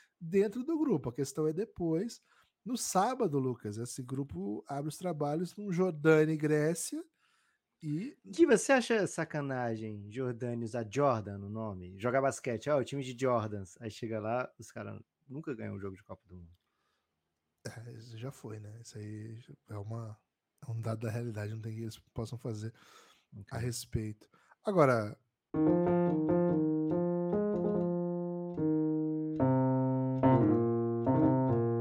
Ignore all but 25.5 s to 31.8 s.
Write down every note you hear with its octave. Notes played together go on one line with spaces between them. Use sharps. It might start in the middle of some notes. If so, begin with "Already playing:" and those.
D#3
F3
F3
D#3
F3
D#3
F3
G#3
F3
G#3
F3
D#3
C3
C3
A#2
G#2
A#2
C3
D#3
C3
A#2